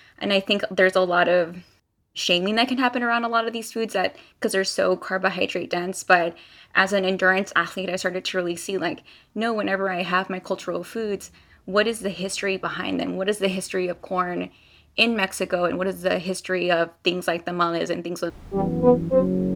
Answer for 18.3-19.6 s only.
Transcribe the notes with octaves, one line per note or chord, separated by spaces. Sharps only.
F#2 E3 G3 B3 G4
B3 B4
F#1 F#2 F#3 C4 C5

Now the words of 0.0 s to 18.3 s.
and I think there's a lot of shaming that can happen around a lot of these foods that because they're so carbohydrate dense. But as an endurance athlete, I started to really see like, no, whenever I have my cultural foods, what is the history behind them? What is the history of corn in Mexico and what is the history of things like the tamales and things with